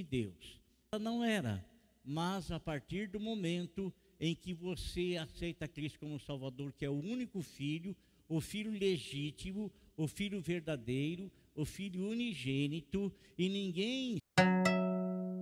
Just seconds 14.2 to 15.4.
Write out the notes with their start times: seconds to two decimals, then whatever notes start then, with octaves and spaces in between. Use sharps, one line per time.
14.38 F#3
14.65 E5